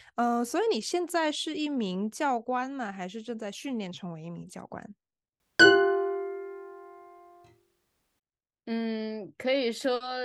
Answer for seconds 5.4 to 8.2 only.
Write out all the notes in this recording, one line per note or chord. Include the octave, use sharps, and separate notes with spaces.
F4 G4 F#6